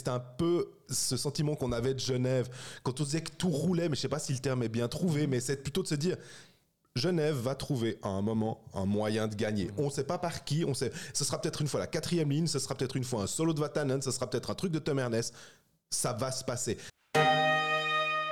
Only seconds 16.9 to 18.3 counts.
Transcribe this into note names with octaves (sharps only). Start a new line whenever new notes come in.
D#3 D#5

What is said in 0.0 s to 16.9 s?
C'était un peu ce sentiment qu'on avait de Genève quand on disait que tout roulait, mais je sais pas si le terme est bien trouvé, mais c'est plutôt de se dire. Genève va trouver à un moment un moyen de gagner. On ne sait pas par qui. On sait. Ce sera peut-être une fois la quatrième ligne. Ce sera peut-être une fois un solo de Vatanen. Ce sera peut-être un truc de Tom Ernest. Ça va se passer.